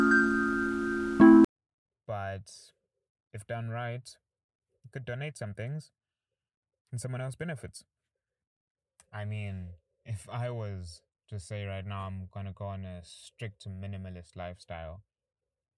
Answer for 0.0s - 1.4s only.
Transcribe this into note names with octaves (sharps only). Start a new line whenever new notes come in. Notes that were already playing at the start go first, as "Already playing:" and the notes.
Already playing: A3 C#4 F4 D#6 F6 G6
G6
A3 C4 E4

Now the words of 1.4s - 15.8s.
but if done right, you could donate some things and someone else benefits. I mean, if I was to say right now I'm gonna go on a strict minimalist lifestyle,